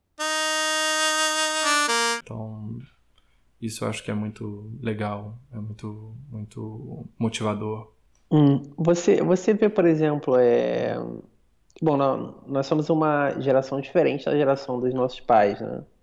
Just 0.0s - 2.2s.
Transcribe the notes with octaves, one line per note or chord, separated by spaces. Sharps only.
D#4
D4
A#3